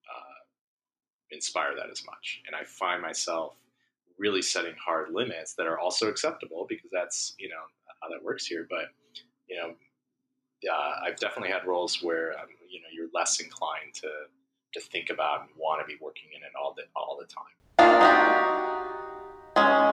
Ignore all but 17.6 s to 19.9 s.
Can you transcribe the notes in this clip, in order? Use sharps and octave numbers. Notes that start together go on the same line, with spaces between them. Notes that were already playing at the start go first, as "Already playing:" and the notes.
A#3 D4 D#4 F4
D#4 F#4 G4
G#3 C#4